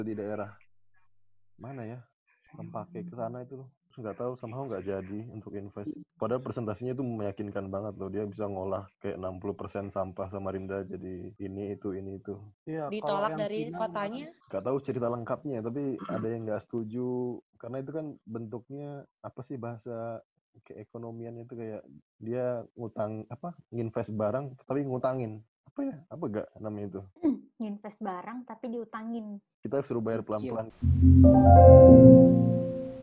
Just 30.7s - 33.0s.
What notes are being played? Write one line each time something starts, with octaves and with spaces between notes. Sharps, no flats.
F1
F2 C3
F1 D5
G5
F2 C3 F5
C5
C2
A#2 F3 C4